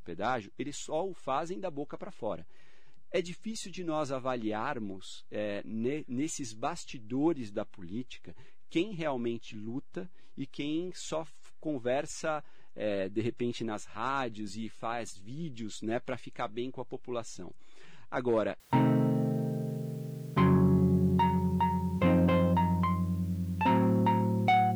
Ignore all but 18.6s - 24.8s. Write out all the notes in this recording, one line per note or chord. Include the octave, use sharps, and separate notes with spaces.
C3 D#3 A3 C4 D#4 A#5
F2 C#3 F#3 C6
A#5
A#5
F#2 F3 C4 D#4 C5
C5
A#5
C6
A5
A2 F#3 C4 A#5
A#5
F#5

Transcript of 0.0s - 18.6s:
pedágio, eles só o fazem da boca para fora. é difícil de nós avaliarmos é, ne, nesses bastidores da política quem realmente luta e quem só conversa é, de repente nas rádios e faz vídeos né, para ficar bem com a população. Agora,